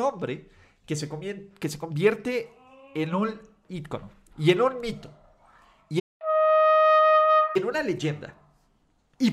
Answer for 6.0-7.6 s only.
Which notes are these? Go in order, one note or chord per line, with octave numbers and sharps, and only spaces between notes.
D#5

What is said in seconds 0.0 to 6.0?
hombre que se, que se convierte en un ícono y en un mito y